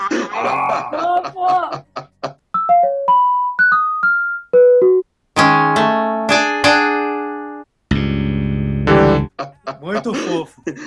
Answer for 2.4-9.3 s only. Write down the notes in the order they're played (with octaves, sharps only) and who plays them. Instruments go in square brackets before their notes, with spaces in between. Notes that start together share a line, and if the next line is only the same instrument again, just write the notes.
[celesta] E6
F5
C#5
B5
F#6
D#6
F6
B4
F#4
[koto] D#3 G#3 C#4
A3
D4 G#4 D5
D4 G#4 D5 F#5 G5
[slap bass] C#2 G2
[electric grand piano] D3 E3 G4 [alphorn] G3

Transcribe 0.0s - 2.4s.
Fofo!